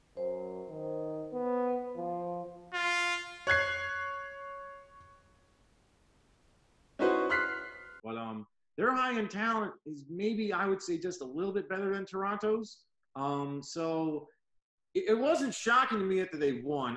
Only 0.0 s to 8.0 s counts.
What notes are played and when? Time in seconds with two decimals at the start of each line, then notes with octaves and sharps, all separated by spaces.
0.17 F#2 C5
0.69 D#3
1.33 B3
1.97 F3
2.74 F4
3.47 C#5 F#6 G#6 C7
6.99 C#4 D#4 E4 F#4 B4 C5
7.29 C6 F6 F#6 B6 C7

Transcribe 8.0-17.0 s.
But um, their high end talent is maybe I would say just a little bit better than Toronto's. Um, so it, it, wasn't shocking to me that they won.